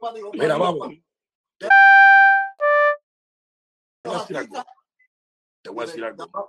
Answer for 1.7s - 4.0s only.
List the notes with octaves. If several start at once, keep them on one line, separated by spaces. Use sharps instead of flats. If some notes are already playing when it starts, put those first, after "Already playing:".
Already playing: G5
D5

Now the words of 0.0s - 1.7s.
para ti, voy pa' Mira, vamos, te